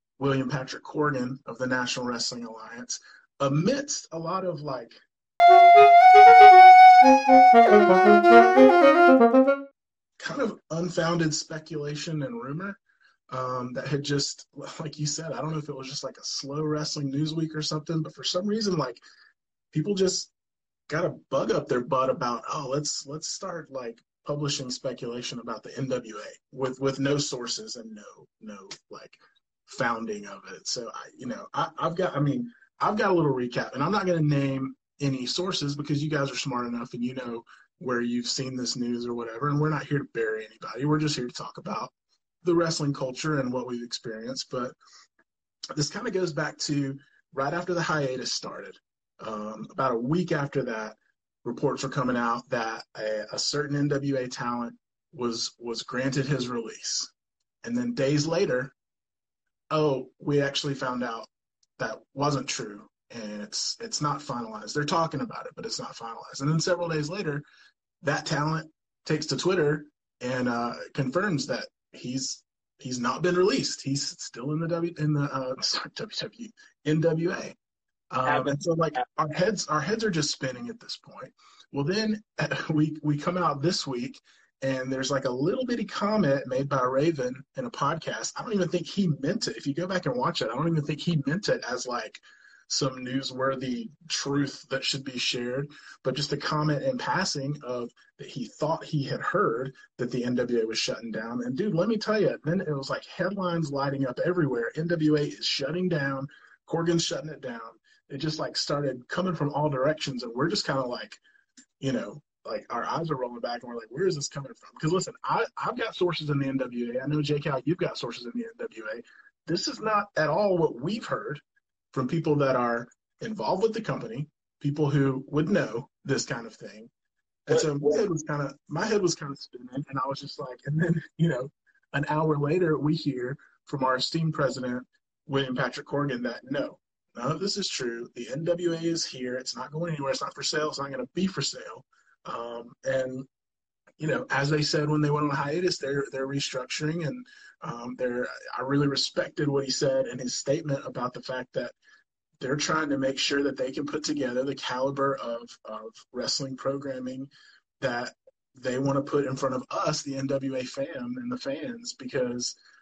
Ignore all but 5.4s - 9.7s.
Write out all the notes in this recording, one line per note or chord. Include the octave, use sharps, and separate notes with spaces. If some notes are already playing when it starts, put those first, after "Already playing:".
Already playing: F5
F#4
G#4
F#5
G#4
A#4
G#4
F#4
C4 G#5
C4 F#5
A#3 F5
G#3 F#4
F4
F#3
F#4
G#3 F4
F4
A#3
F#4
C4 G#4
F4
C#4 D#4
F4
C4
A#3
C4
C#4